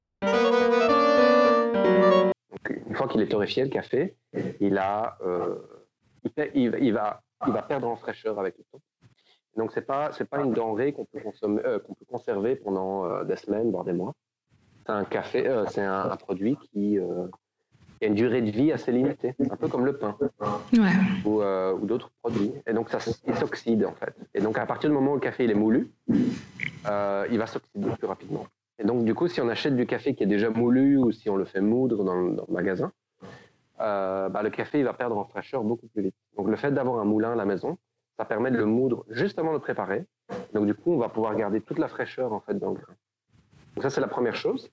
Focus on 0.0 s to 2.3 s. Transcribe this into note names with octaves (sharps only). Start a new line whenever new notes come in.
G3 A#4
A#3 B3 B4
C#5
B3 B4
A#3
B3 B4
E5
C#4 D4 D5
B3
A#3
G3
F#3
G3
D5
C#5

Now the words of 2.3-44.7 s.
Donc, une fois qu'il est torréfié, le café, il, a, euh, il, va, il va perdre en fraîcheur avec le temps. Donc, c'est pas, c'est pas une denrée qu'on peut, consommer, qu'on peut conserver pendant des semaines, voire des mois. C'est un café, c'est un produit qui, euh, qui a une durée de vie assez limitée, un peu comme le pain Ouais. ou, euh, ou d'autres produits. Et donc, ça, il s'oxyde en fait. Et donc, à partir du moment où le café il est moulu, euh, il va s'oxyder plus rapidement. Et donc, du coup, si on achète du café qui est déjà moulu ou si on le fait moudre dans, le- dans le magasin, euh, bah, le café il va perdre en fraîcheur beaucoup plus vite. Donc, le fait d'avoir un moulin à la maison, ça permet de le moudre juste avant de le préparer. Donc, du coup, on va pouvoir garder toute la fraîcheur en fait dans le grain. Donc, ça, c'est la première chose.